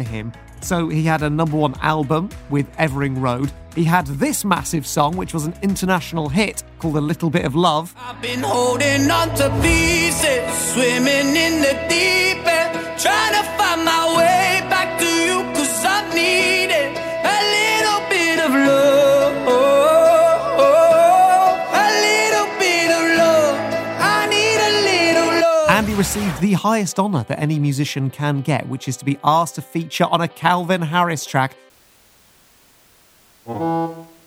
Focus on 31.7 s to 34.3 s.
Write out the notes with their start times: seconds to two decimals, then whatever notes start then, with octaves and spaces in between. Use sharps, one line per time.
33.47 A#2
33.53 G#2
33.58 E3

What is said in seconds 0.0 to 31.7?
him. So he had a number one album with Evering Road. He had this massive song, which was an international hit called A Little Bit of Love. I've been holding on to pieces, swimming in the deep end, trying to find my way back to you, cause I need little love. And he received the highest honour that any musician can get, which is to be asked to feature on a Calvin Harris track,